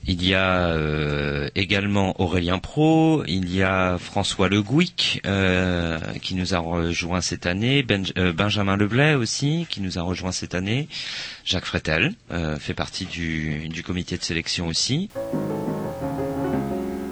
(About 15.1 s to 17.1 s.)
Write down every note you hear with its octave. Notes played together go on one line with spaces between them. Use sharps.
A1 C#5
G#2 D#3 F#3
A1 A4
G#2 D#3 F#3
E1
D#2 C#3
E1 G#4
D#2 C#3
F#4
C#2 G#4
C#3 F#3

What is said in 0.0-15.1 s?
Il y a euh, également Aurélien Pro, il y a François Le Gouic euh, qui nous a rejoint cette année, Benj- euh, Benjamin Leblay aussi qui nous a rejoint cette année, Jacques Fretel euh, fait partie du, du comité de sélection aussi.